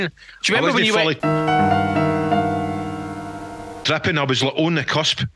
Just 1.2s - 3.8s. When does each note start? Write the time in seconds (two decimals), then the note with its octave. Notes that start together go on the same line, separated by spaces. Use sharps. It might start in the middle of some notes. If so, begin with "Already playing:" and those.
1.23 D#3 E5
1.48 F#5
1.59 G2
1.71 F5
1.95 D#3 E5
2.32 G2 F5